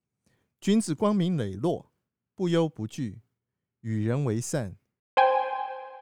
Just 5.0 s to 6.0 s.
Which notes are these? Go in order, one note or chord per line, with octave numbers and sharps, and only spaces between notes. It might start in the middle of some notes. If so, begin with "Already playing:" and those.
C5 G5 G#5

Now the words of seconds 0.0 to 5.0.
君子光明磊落，不忧不惧，与人为善，